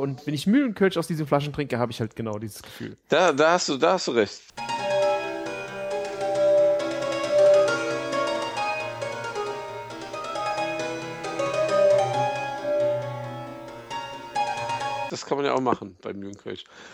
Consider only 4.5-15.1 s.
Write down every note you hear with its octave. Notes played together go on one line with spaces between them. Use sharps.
A#3 G#5
A#5
G3 G#5
G#5
E4 G#5
G3
A#3 B4
G3
E4 G#4
G4
G3
G4
G3 E4
E3
C#4 E4
E4
E4 C#5
C#5
G3 E4
G4
E3
G#4
C#4 A#4
E4
A#3 C#5
A#5
A#2
A#5
D#4 G#5
A#2
A#3 C#5
B4
A#2 A#4
G#4
D#4 G4
A#2
A#3 E4
G4
E3 D#5
E5
D#4 G#5
G#5
E3 G#5
A#3 B4
E3
D#4 G4
C#5
E3
D#5
G3 D#5
B2
G5
C#4 G#5
E4
G3
B2
C#4
E4
A#3
A#2
C#4 A#5
A#2
A#3 G#5
G5
A#2 G#5
A#5
C#4 G#5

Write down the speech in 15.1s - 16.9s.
Das kann man ja auch machen beim Mühlenkölsch.